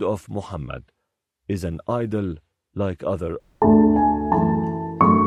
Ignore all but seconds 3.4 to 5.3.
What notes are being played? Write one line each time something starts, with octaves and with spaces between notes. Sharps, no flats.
D2 D3 A3 A5
G#5
F#2 E3 A3 A5
F#2 D3 A3 C#6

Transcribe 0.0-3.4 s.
of Muhammad is an idol like other